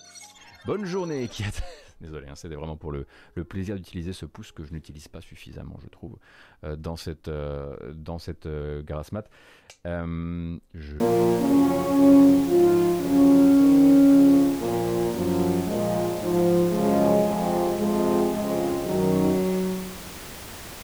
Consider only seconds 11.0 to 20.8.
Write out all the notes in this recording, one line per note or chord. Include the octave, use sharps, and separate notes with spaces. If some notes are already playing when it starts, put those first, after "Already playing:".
Already playing: A#2 F3 A#3
F#2 C#3 F3 C#4
F#2 C#3 F3
G#2 F3 F4
F#2 C#3 F3 C#4
F2 D#3
F2 C#3 F3
A#2 F3 A#3
F#2 F3
A#2 F3 G#3
G#2 F3
F#2 C#3 F3 G#3
F2 C3 F3
F2 C3 F3 G#3
F2 C#3 F3 G#3
F#2 D#3 F#3